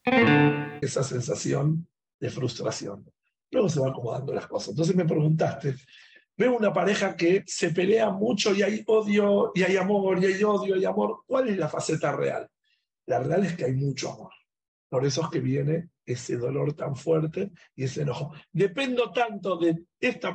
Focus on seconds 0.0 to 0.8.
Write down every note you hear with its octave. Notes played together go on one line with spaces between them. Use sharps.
B3
C4
A#3
A2
D3